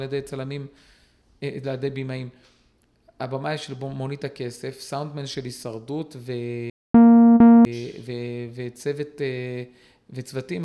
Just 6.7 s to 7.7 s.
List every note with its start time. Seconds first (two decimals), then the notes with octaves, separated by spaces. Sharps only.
6.94 A#3
7.40 A#3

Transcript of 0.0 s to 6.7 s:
ידי צלמים, אה, על ידי בימאים. הבמאי של מונית הכסף, סאונדמן של הישרדות ו,